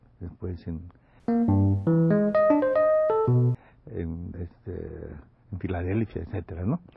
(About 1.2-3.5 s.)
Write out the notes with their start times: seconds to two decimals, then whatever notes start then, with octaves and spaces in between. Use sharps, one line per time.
1.28 A#3
1.48 G2
1.87 E3
2.10 G#3
2.35 D#5
2.50 D4
2.62 C5
2.76 D#5
3.10 A4
3.28 B2